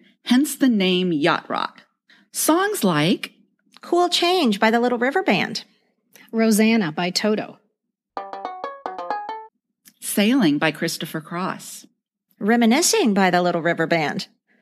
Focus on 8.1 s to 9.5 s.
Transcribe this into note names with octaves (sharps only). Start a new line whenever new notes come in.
G3
G3
F#4
C#5
F#3
F3
G#4
A4